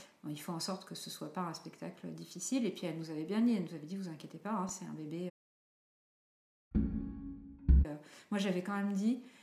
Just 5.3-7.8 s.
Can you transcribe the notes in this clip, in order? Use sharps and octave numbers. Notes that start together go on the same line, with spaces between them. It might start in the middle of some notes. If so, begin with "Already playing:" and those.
C#4
C#2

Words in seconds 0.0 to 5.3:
bon, il faut en sorte que ce soit pas un spectacle difficile. Et puis elle nous avait bien dit, elle nous avait dit, vous inquiétez pas, hein, c'est un bébé.